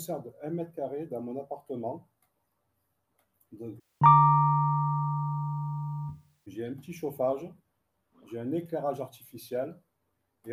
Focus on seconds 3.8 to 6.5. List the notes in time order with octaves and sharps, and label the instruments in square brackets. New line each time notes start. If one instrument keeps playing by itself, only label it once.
[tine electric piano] D3 A#5 D6